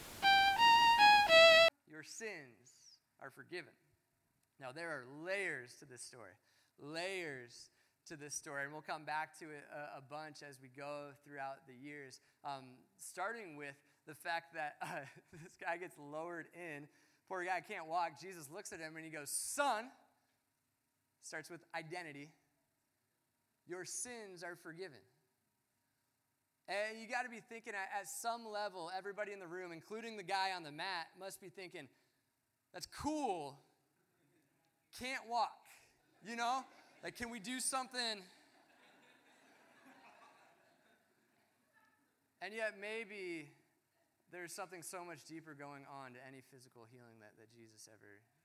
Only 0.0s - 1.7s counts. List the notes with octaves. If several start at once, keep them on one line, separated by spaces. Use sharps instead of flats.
G5
A#5
G#5
E5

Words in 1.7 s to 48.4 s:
your sins are forgiven. Now, there are layers to this story, layers to this story, and we'll come back to it a, a bunch as we go throughout the years. Um, starting with the fact that uh, this guy gets lowered in. Poor guy can't walk. Jesus looks at him and he goes, Son, starts with identity. Your sins are forgiven. And you got to be thinking at, some level, everybody in the room, including the guy on the mat, must be thinking, that's cool. Can't walk. You know? Like, can we do something? And yet, maybe there's something so much deeper going on to any physical healing that, that Jesus ever